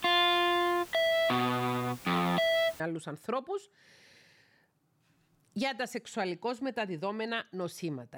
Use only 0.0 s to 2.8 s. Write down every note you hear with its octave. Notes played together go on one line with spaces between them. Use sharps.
F4
E5
B2
F2
E5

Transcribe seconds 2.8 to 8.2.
άλλους ανθρώπους για τα σεξουαλικώς μεταδιδόμενα νοσήματα.